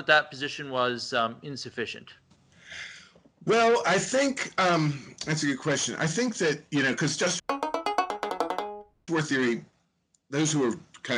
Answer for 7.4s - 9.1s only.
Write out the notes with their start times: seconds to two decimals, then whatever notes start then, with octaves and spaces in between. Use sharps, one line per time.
7.49 C#4
7.63 D#4
7.74 E4
7.86 G#4
7.98 F#4
8.10 G#3
8.23 G#3
8.31 F#3
8.40 E3
8.50 F#3
8.58 G#3